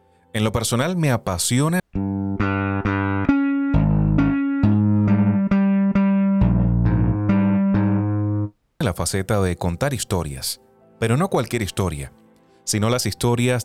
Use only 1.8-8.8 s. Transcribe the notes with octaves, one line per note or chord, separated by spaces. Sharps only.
G2
G2
G2
C#4
G#1
C#4
G#2
G3
G3
G3
A#1
G#2
G3
G#2